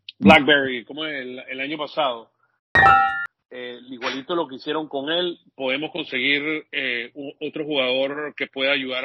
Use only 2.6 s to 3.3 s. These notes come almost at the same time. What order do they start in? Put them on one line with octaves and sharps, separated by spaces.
A#6 A6 G5 E6 F6